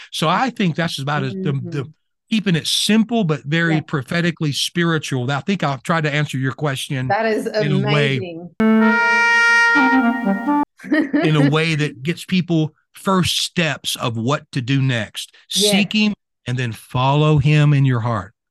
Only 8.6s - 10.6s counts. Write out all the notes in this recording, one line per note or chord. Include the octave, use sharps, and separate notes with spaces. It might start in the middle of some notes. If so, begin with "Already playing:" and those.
Already playing: A3
A#4
D4
C4
C4
A#3
G3
D4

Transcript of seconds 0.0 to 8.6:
So I think that's about as the, the mm-hmm. keeping it simple but very Yeah. prophetically spiritual. I think I've tried to answer your question That is in a way-